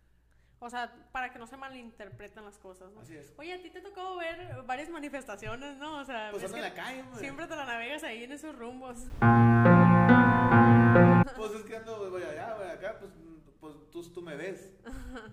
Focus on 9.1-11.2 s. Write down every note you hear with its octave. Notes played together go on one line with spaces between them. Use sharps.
A#2
F3
B3
A#2
F3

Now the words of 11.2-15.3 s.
Pues es que ando, voy allá, voy acá, pues, pues tú, tú me ves.